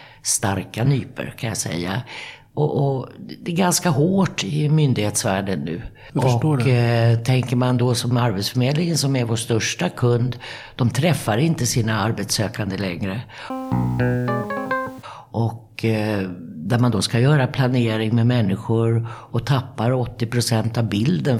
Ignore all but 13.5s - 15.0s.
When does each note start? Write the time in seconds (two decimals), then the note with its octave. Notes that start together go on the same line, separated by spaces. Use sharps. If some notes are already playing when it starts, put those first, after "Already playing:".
Already playing: C4
13.72 B1
14.00 B2
14.28 G#3 D5
14.50 C#5
14.57 C4
14.71 C5